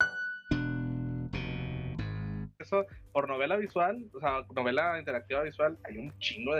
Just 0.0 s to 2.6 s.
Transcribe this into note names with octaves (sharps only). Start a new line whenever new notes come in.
F#6
E1 B2 D4
F1 D#2 B2
G#1 G#2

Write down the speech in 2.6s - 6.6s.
eso, por novela visual, o sea, novela interactiva visual, hay un chingo de